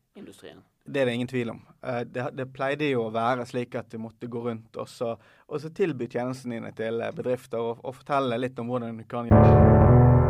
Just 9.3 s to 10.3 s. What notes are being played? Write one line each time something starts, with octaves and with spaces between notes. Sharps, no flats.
E1 D2 A2 D3 A3 D4
A2
A2
B2